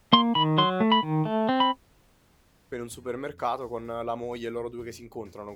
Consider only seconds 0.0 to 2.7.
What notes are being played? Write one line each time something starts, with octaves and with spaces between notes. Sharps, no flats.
A#3 C6
D#3 B5
F#3 C6
A3
B5
D#3
A3
C4
B5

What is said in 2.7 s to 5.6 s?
è in un supermercato con la moglie e loro due che si incontrano,